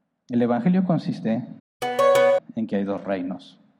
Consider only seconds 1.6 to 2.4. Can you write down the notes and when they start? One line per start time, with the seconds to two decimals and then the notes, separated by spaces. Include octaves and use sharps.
1.82 B3
1.99 C#5
2.15 B3